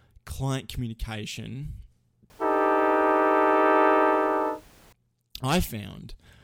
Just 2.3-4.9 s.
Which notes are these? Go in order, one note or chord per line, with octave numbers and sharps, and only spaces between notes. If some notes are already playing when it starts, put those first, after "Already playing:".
D4 D#4 G4 A4 B4